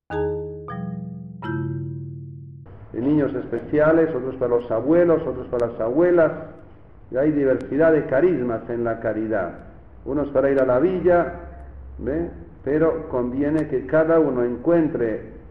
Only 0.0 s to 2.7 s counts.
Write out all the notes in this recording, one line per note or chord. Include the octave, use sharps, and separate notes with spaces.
E2 D#3 D#4 G#4 A5 A#5
B2 F3 G3
G2 C#3 A3 E4 F4 G6